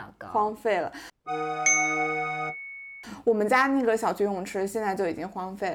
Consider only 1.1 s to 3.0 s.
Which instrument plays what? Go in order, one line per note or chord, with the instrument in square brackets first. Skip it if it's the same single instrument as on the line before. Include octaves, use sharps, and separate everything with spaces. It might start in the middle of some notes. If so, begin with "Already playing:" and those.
[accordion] D#3 F#5 D#6
[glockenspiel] C#7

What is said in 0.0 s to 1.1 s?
荒废了。